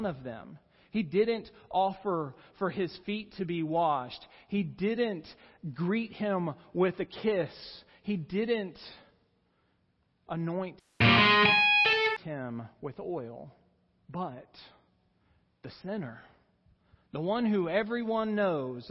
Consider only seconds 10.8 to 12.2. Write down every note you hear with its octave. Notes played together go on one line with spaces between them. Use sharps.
A#2 G3
G#3
G#5
A4